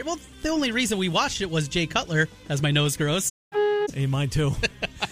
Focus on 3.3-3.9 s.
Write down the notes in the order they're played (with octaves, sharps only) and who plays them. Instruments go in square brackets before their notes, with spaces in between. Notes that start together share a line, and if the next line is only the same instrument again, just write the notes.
[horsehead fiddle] G#4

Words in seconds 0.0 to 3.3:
Well, the only reason we watched it was Jay Cutler, as my nose grows.